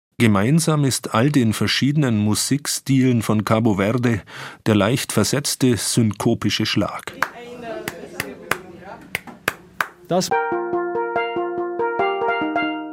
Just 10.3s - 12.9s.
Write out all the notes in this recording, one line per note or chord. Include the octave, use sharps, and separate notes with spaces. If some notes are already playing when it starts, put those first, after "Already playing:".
A#4 G5
F4
F4
A#4
A#4 F5
F4
F4
A#4
G4 F5
A#4
F5
D#4
F5
D#4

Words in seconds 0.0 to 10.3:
Gemeinsam ist all den verschiedenen Musikstilen von Cabo Verde der leicht versetzte synkopische Schlag. Das